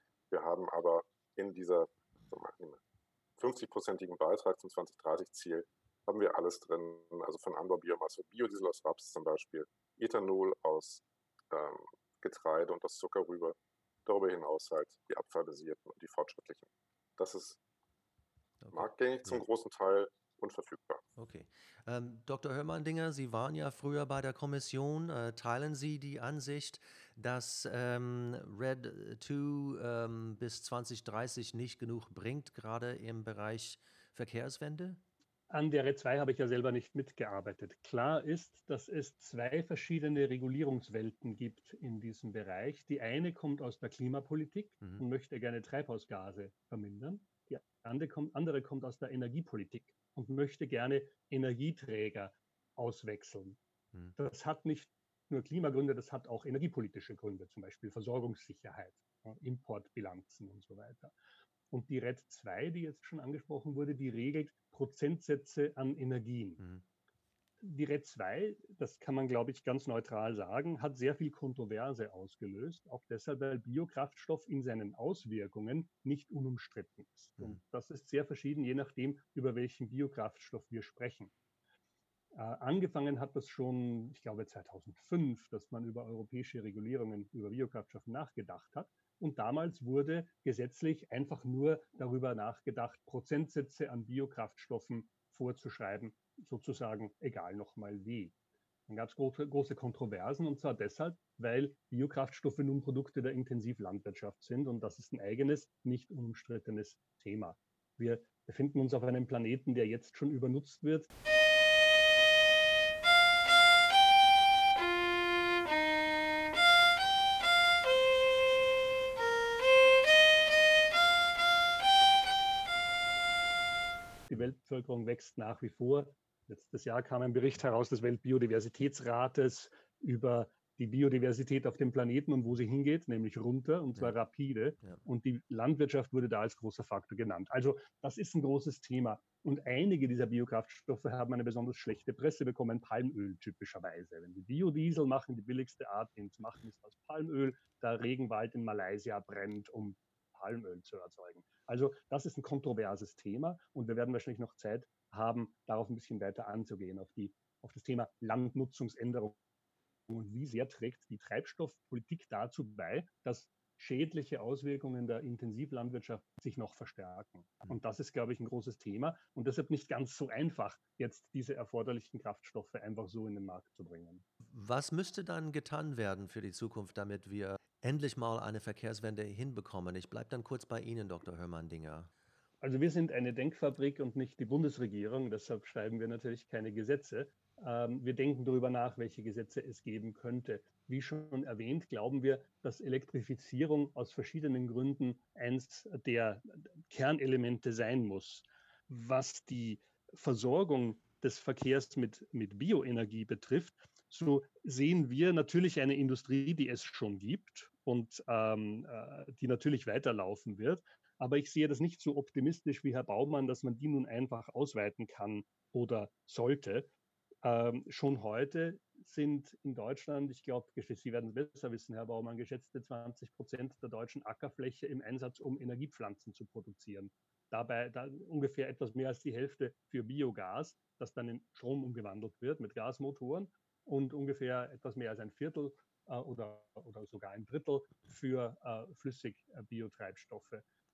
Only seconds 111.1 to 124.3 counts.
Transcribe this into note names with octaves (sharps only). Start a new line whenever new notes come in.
D#5
F5
F5
G5
F4
D#4
F5
G5
F5
C5
A#4
C5
D#5
D#5
F5
F5
G5
G5
F5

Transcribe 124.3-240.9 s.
Die Weltbevölkerung wächst nach wie vor. Letztes Jahr kam ein Bericht heraus des Weltbiodiversitätsrates über die Biodiversität auf dem Planeten und wo sie hingeht, nämlich runter und zwar ja. rapide. Ja. Und die Landwirtschaft wurde da als großer Faktor genannt. Also das ist ein großes Thema. Und einige dieser Biokraftstoffe haben eine besonders schlechte Presse bekommen, Palmöl typischerweise. Wenn die Biodiesel machen, die billigste Art, den zu machen, ist aus Palmöl. Der Regenwald in Malaysia brennt, um Palmöl zu erzeugen. Also das ist ein kontroverses Thema und wir werden wahrscheinlich noch Zeit haben, darauf ein bisschen weiter anzugehen, auf, die, auf das Thema Landnutzungsänderung und wie sehr trägt die Treibstoffpolitik dazu bei, dass schädliche Auswirkungen der Intensivlandwirtschaft sich noch verstärken. Mhm. Und das ist, glaube ich, ein großes Thema und deshalb nicht ganz so einfach, jetzt diese erforderlichen Kraftstoffe einfach so in den Markt zu bringen. Was müsste dann getan werden für die Zukunft, damit wir endlich mal eine Verkehrswende hinbekommen? Ich bleibe dann kurz bei Ihnen, Dr. Hörmann-Dinger. Also wir sind eine Denkfabrik und nicht die Bundesregierung, deshalb schreiben wir natürlich keine Gesetze. Ähm, wir denken darüber nach, welche Gesetze es geben könnte. Wie schon erwähnt, glauben wir, dass Elektrifizierung aus verschiedenen Gründen eins der Kernelemente sein muss. Was die Versorgung des Verkehrs mit, mit Bioenergie betrifft, so sehen wir natürlich eine Industrie, die es schon gibt und ähm, äh, die natürlich weiterlaufen wird. Aber ich sehe das nicht so optimistisch wie Herr Baumann, dass man die nun einfach ausweiten kann oder sollte. Ähm, schon heute sind in Deutschland, ich glaube, Sie werden es besser wissen, Herr Baumann, geschätzte 20 Prozent der deutschen Ackerfläche im Einsatz, um Energiepflanzen zu produzieren. Dabei ungefähr etwas mehr als die Hälfte für Biogas, das dann in Strom umgewandelt wird mit Gasmotoren und ungefähr etwas mehr als ein Viertel äh, oder, oder sogar ein Drittel für äh, Flüssigbiotreibstoffe.